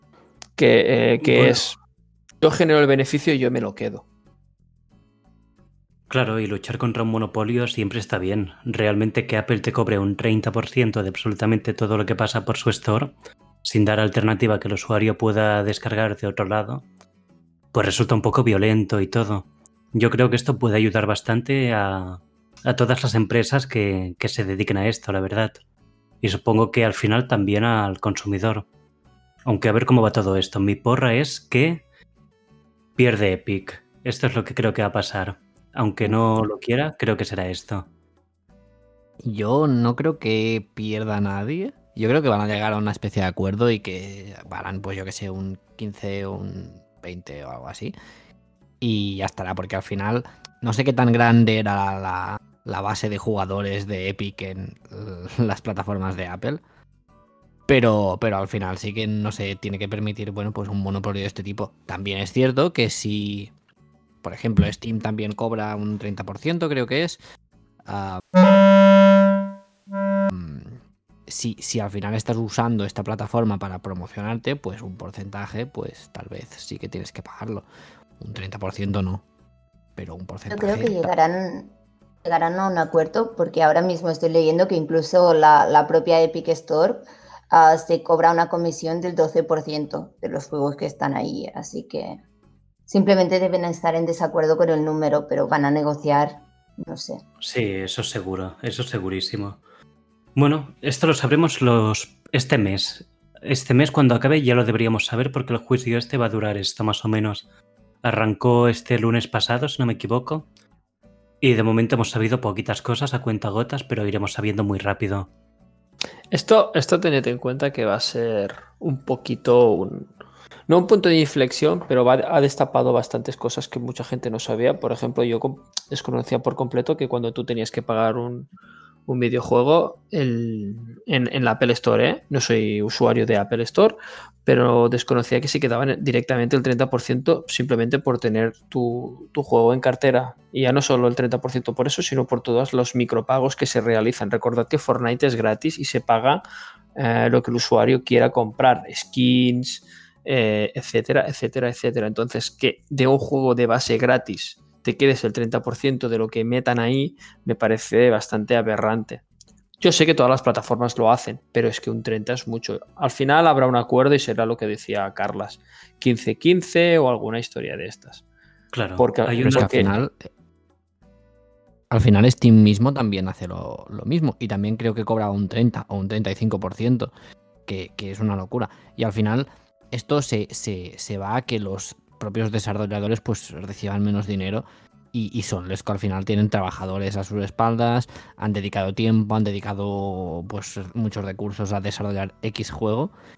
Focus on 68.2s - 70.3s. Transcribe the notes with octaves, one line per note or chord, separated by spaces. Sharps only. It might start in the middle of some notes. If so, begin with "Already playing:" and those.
F#3
G3
G3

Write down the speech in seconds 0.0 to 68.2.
que, eh, es, yo genero el beneficio y yo me lo quedo. Claro, y luchar contra un monopolio siempre está bien. Realmente que Apple te cobre un 30% de absolutamente todo lo que pasa por su store sin dar alternativa que el usuario pueda descargar de otro lado, pues resulta un poco violento y todo. Yo creo que esto puede ayudar bastante a, todas las empresas que, que, se dediquen a esto, la verdad. Y supongo que al final también al consumidor. Aunque a ver cómo va todo esto. Mi porra es que pierde Epic. Esto es lo que creo que va a pasar. Aunque no lo quiera, creo que será esto. Yo no creo que pierda nadie. Yo creo que van a llegar a una especie de acuerdo y que harán, pues yo que sé, un 15 o un 20 o algo así. Y ya estará, porque al final no sé qué tan grande era la, base de jugadores de Epic en las plataformas de Apple. Pero, pero al final sí que no se tiene que permitir, bueno, pues un monopolio de este tipo. También es cierto que si, por ejemplo, Steam también cobra un 30%, creo que es